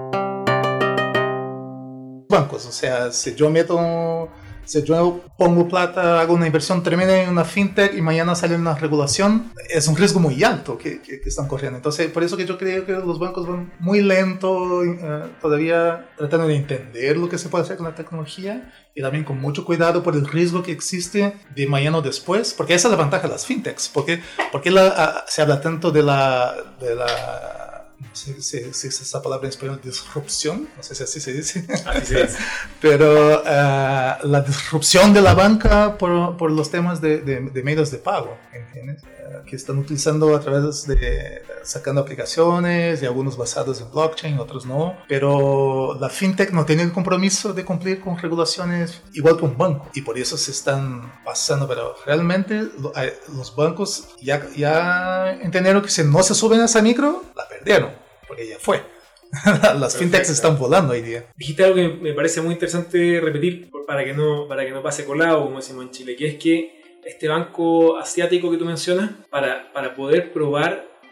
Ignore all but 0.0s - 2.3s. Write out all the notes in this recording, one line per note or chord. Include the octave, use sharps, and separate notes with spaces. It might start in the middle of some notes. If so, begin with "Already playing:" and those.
Already playing: C3
G3
C3 D5
D5
G3 D#5
D#5
C3 D#5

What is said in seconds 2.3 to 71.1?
bancos. O sea, si yo meto si yo pongo plata, hago una inversión tremenda en una fintech y mañana sale una regulación, es un riesgo muy alto que, que, que están corriendo. Entonces, por eso que yo creo que los bancos van muy lento, eh, todavía tratando de entender lo que se puede hacer con la tecnología y también con mucho cuidado por el riesgo que existe de mañana o después, porque esa es la ventaja de las fintechs. porque porque la, a, se habla tanto de la, de la no sé si existe esa palabra en español, disrupción, no sé si así se dice, así se dice. pero uh, la disrupción de la banca por, por los temas de, de, de, medios de pago, ¿entiendes? Uh, que están utilizando a través de, sacando aplicaciones y algunos basados en blockchain, otros no, pero la fintech no tiene el compromiso de cumplir con regulaciones igual que un banco y por eso se están pasando, pero realmente los bancos ya, ya entendieron que si no se suben a esa micro, la perdieron porque ya fue. Las fintechs están volando hoy día. Dijiste algo que me parece muy interesante repetir para que no, para que no pase colado, como decimos en Chile, que es que este banco asiático que tú mencionas, para, para poder probar